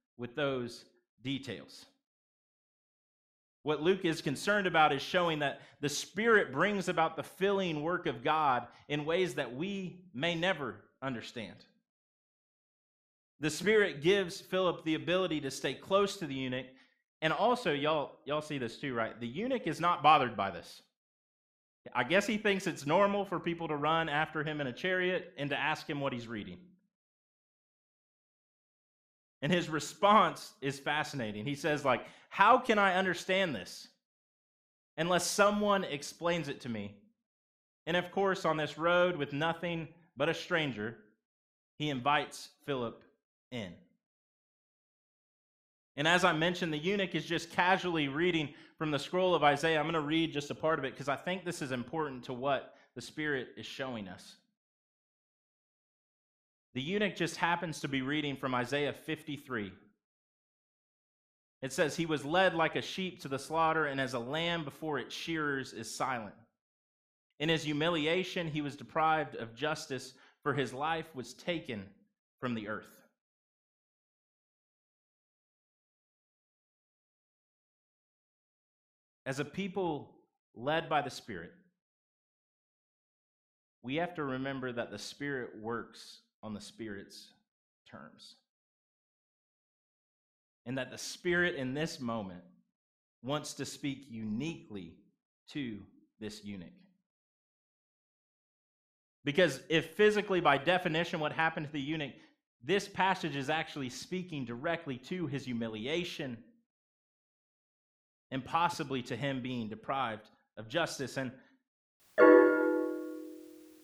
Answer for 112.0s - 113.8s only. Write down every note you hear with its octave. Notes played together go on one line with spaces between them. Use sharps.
D#4 F4 G4 B4 D5 D#5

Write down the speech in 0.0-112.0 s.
with those details. What Luke is concerned about is showing that the Spirit brings about the filling work of God in ways that we may never understand. The Spirit gives Philip the ability to stay close to the eunuch. And also, y'all, y'all see this too, right? The eunuch is not bothered by this. I guess he thinks it's normal for people to run after him in a chariot and to ask him what he's reading. And his response is fascinating. He says like, "How can I understand this unless someone explains it to me?" And of course, on this road with nothing but a stranger, he invites Philip in. And as I mentioned, the eunuch is just casually reading from the scroll of Isaiah. I'm going to read just a part of it because I think this is important to what the Spirit is showing us. The eunuch just happens to be reading from Isaiah 53. It says, He was led like a sheep to the slaughter, and as a lamb before its shearers is silent. In his humiliation, he was deprived of justice, for his life was taken from the earth. As a people led by the Spirit, we have to remember that the Spirit works on the Spirit's terms. And that the Spirit in this moment wants to speak uniquely to this eunuch. Because if physically, by definition, what happened to the eunuch, this passage is actually speaking directly to his humiliation and possibly to him being deprived of justice. And